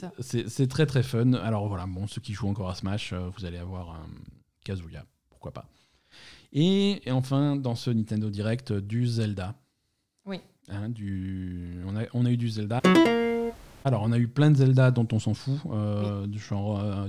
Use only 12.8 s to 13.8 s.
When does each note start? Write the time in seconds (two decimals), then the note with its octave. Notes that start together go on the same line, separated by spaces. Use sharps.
12.85 F#3
12.95 E4
13.05 A#3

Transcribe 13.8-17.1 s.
Alors, on a eu plein de Zelda dont on s'en fout, euh, du genre euh,